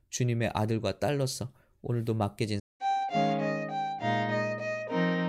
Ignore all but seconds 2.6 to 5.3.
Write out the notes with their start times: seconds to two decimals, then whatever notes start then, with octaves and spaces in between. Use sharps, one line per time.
2.82 G5
3.11 D#3 G#3 C#4 F5
3.41 D#5
3.71 G5
4.01 A#2 G#3 D#4 F5
4.30 D#5
4.60 D#5
4.90 F3 C4 D#4 A#4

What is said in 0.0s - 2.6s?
주님의 아들과 딸로서 오늘도 맡겨진